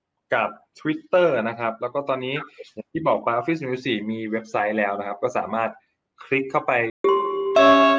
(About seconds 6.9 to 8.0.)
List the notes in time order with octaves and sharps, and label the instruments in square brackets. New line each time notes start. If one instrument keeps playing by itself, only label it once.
[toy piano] G4 C6
[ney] C#4 [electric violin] C#5 [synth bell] E5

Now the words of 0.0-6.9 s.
กับ Twitter นะครับ แล้วก็ตอนนี้ อย่างที่บอกไป Office News 4มีเว็บไซต์แล้วนะครับ ก็สามารถ คลิกเข้าไป